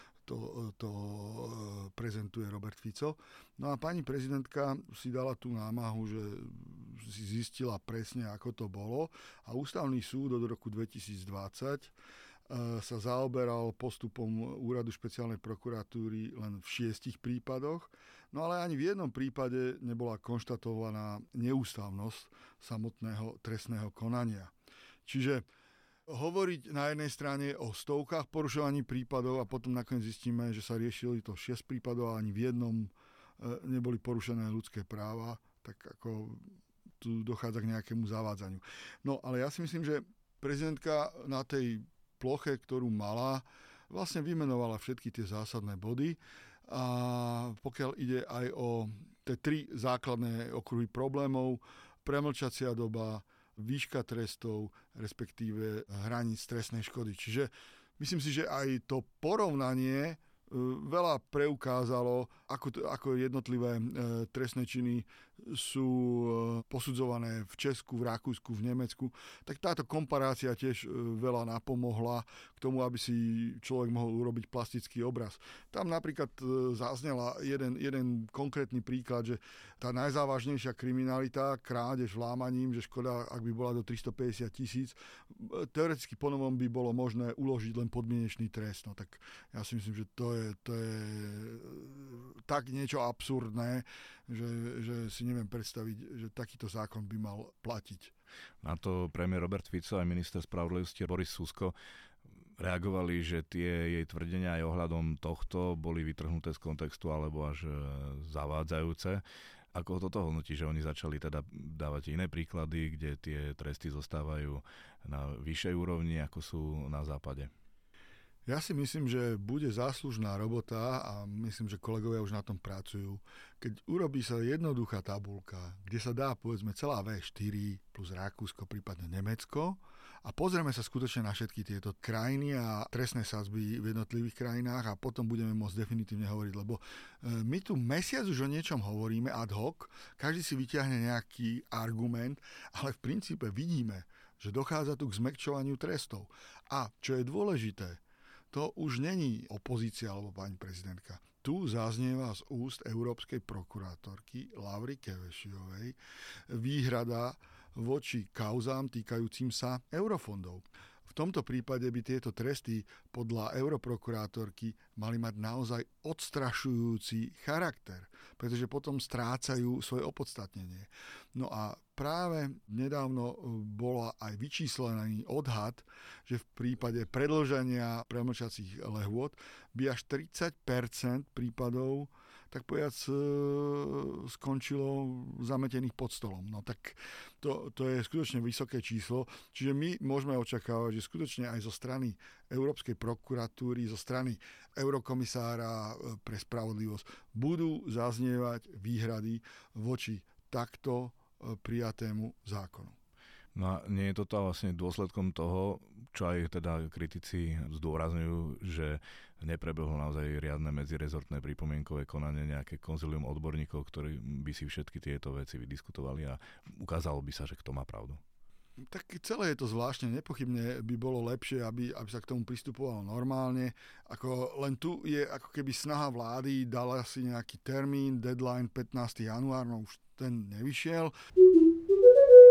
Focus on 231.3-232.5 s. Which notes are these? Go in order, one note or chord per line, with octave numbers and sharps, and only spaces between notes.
F#4
E4
G4
B4
C#5
B4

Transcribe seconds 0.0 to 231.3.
to, to e, prezentuje Robert Fico. No a pani prezidentka si dala tú námahu, že si zistila presne, ako to bolo a ústavný súd od roku 2020 e, sa zaoberal postupom úradu špeciálnej prokuratúry len v šiestich prípadoch, no ale ani v jednom prípade nebola konštatovaná neústavnosť samotného trestného konania. Čiže hovoriť na jednej strane o stovkách porušovaní prípadov a potom nakoniec zistíme, že sa riešili to 6 prípadov a ani v jednom e, neboli porušené ľudské práva, tak ako tu dochádza k nejakému zavádzaniu. No ale ja si myslím, že prezidentka na tej ploche, ktorú mala, vlastne vymenovala všetky tie zásadné body a pokiaľ ide aj o tie tri základné okruhy problémov, premlčacia doba, výška trestov, respektíve hraníc trestnej škody. Čiže myslím si, že aj to porovnanie veľa preukázalo, ako, ako jednotlivé e, trestné činy sú e, posudzované v Česku, v Rakúsku, v Nemecku, tak táto komparácia tiež veľa napomohla k tomu, aby si človek mohol urobiť plastický obraz. Tam napríklad zaznela jeden, jeden konkrétny príklad, že tá najzávažnejšia kriminalita, krádež vlámaním, že škoda, ak by bola do 350 tisíc, teoreticky ponovom by bolo možné uložiť len podmienečný trest. No tak ja si myslím, že to je je, to je tak niečo absurdné, že, že si neviem predstaviť, že takýto zákon by mal platiť. Na to premiér Robert Fico aj minister spravodlivosti Boris Susko reagovali, že tie jej tvrdenia aj ohľadom tohto boli vytrhnuté z kontextu alebo až e, zavádzajúce. Ako toto hodnotí, že oni začali teda dávať iné príklady, kde tie tresty zostávajú na vyššej úrovni, ako sú na západe? Ja si myslím, že bude záslužná robota a myslím, že kolegovia už na tom pracujú. Keď urobí sa jednoduchá tabulka, kde sa dá povedzme celá V4 plus Rakúsko, prípadne Nemecko a pozrieme sa skutočne na všetky tieto krajiny a trestné sazby v jednotlivých krajinách a potom budeme môcť definitívne hovoriť, lebo e, my tu mesiac už o niečom hovoríme ad hoc, každý si vyťahne nejaký argument, ale v princípe vidíme, že dochádza tu k zmekčovaniu trestov. A čo je dôležité, to už není opozícia alebo pani prezidentka. Tu zaznieva z úst európskej prokurátorky Lavry Kevešiovej výhrada voči kauzám týkajúcim sa eurofondov. V tomto prípade by tieto tresty podľa europrokurátorky mali mať naozaj odstrašujúci charakter, pretože potom strácajú svoje opodstatnenie. No a práve nedávno bola aj vyčíslený odhad, že v prípade predlženia premlčacích lehôd by až 30% prípadov tak povedať e, skončilo zametených pod stolom. No tak to, to je skutočne vysoké číslo, čiže my môžeme očakávať, že skutočne aj zo strany Európskej prokuratúry, zo strany Eurokomisára e, pre spravodlivosť budú zaznievať výhrady voči takto prijatému zákonu. No a nie je toto vlastne dôsledkom toho, čo aj teda kritici zdôrazňujú, že neprebehlo naozaj riadne medzirezortné pripomienkové konanie, nejaké konzilium odborníkov, ktorí by si všetky tieto veci vydiskutovali a ukázalo by sa, že kto má pravdu. Tak celé je to zvláštne, nepochybne by bolo lepšie, aby, aby sa k tomu pristupovalo normálne. Ako, len tu je ako keby snaha vlády, dala si nejaký termín, deadline 15. január, no už ten nevyšiel,